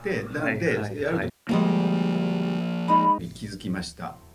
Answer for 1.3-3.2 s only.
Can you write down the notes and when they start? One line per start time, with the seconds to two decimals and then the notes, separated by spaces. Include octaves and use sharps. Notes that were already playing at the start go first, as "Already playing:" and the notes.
1.49 D2 F3 G3 G#3 A#3
2.88 G#3 D#4 B5